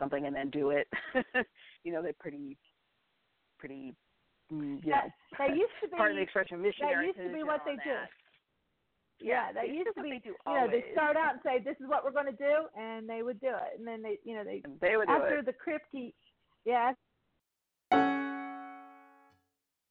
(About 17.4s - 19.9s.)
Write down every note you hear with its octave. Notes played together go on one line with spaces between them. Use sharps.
C#4 A4 F#5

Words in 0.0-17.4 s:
something and then do it. you know, they're pretty, pretty, mm, you that, know, that used to be part of the expression missionary. used to be what they do. Yeah, that used to be. they do you know, they start out and say, "This is what we're going to do," and they would do it, and then they, you know, they And they would do after the Kripke, yeah,